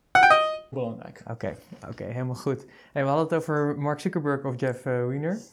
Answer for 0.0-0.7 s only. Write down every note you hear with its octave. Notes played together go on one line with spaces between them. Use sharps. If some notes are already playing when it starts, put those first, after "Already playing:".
F#5
G5
D#5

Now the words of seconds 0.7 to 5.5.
belangrijk. Oké, oké, helemaal goed. Hey, we hadden het over Mark Zuckerberg of Jeff eh, Weiner.